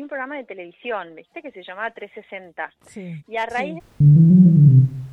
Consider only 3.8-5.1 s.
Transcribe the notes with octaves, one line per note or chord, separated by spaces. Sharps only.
D3
E3
F#3
E3
D3
C3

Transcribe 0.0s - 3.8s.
un programa de televisión, ¿viste? Que se llamaba 360. Sí, Y a raíz sí.